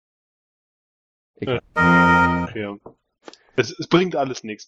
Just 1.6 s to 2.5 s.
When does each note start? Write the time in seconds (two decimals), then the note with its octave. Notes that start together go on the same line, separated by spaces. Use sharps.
1.76 F2 A#4 D#5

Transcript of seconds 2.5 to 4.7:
Ach ja. Es, es bringt alles nichts.